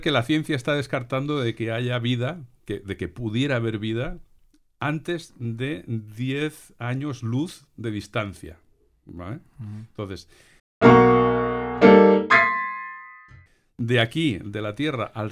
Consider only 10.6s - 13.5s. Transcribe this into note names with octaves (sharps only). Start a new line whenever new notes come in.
B1 A#3 F#4 F5 A#5 C#6
G3 A#3 D#4 A4
C6 D#6 G#6 A6 B6 C7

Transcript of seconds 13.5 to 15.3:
de aquí, de la Tierra al